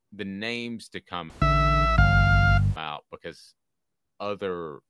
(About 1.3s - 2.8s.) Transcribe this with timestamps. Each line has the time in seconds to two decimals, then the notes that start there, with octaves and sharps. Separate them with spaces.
1.42 A1 D3 E5
1.98 G1 F5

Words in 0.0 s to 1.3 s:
the names to come